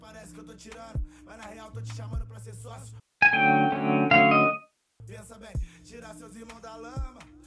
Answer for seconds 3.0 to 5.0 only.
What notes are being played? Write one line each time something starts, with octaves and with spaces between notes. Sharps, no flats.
G#5
D3 F#3 A3 C#4 G5
D3 F#3 A3 C#4
D3 F#3 A3 C#4 F5
D#5